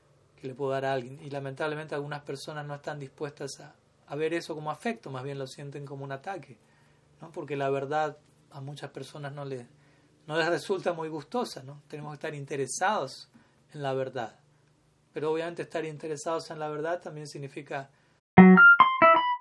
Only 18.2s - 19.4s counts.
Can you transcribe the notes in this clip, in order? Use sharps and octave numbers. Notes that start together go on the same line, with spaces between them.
F#3
F6
C6
E4
B5